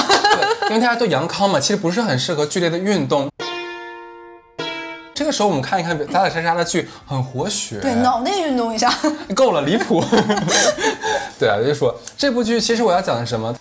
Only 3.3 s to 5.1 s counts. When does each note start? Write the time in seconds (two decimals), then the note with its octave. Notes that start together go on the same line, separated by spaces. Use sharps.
3.40 F4 A#4
4.59 E4 A#4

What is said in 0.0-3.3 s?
对，因为大家都阳康嘛，其实不是很适合剧烈的运动。